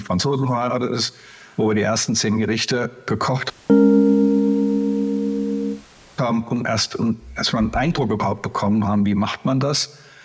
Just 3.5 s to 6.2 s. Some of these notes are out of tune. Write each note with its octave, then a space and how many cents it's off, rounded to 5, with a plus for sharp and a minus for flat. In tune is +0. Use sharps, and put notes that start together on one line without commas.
G#3 +0 C#4 -5 A#4 -5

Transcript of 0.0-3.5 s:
Franzosen verheiratet ist, wo wir die ersten zehn Gerichte gekocht